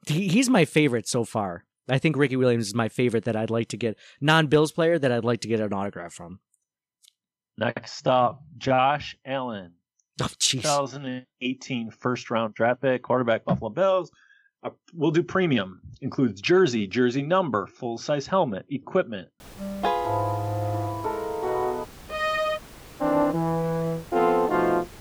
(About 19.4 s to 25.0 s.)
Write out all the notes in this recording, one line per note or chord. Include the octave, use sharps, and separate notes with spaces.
G3
F4 G#4 B4
G#2 F3 E4
E3
G#3 A4 A#4
B2 B3 F#4
D#5
D#3 E3 C4 D4
E3
F3 B3 C4 F4 A4
B2 F3 A3 D#4 F4 F#4